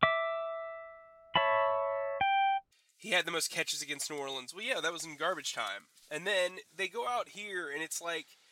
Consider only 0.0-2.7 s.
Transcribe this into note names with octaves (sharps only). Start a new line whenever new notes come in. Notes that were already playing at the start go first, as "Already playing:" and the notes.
E5 D6
C#5 E5 A5 B5
G5